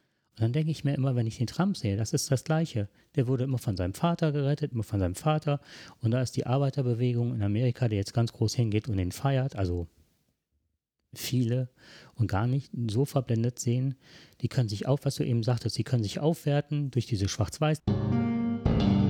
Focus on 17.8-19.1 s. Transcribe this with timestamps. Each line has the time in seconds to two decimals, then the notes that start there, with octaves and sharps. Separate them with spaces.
17.87 G#2 C3 F#3
18.12 A#3
18.65 D1 A1 F#2 B2
18.83 G2 B2 D3